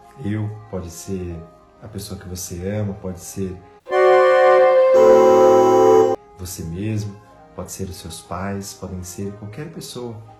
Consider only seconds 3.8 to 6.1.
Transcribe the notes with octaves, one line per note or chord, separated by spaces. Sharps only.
F#4 C5 D5 C6
A2 C4 F#4 A4 B5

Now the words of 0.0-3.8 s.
eu, pode ser a pessoa que você ama, pode ser